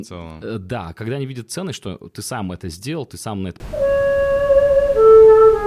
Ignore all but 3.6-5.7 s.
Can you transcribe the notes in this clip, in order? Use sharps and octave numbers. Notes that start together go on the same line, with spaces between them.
D#5
C#5
A4
G#4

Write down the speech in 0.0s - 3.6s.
в целом. Э, да, когда они видят цены, что ты сам это сделал, ты сам на это